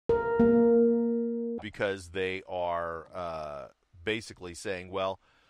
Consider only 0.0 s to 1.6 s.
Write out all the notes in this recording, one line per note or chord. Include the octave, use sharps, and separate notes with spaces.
A#4
A#3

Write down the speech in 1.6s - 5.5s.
because they are uh, basically saying, well,